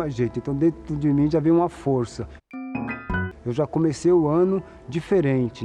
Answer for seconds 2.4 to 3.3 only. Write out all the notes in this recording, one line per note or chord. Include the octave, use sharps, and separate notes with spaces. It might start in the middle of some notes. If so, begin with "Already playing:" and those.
C4 D7
D2 A#2 D#7
D#6 F6 G6 A6 B6 D#7
F#2 F#4 B5 F#6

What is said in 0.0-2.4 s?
mais jeito. Então dentro de mim já veio uma força.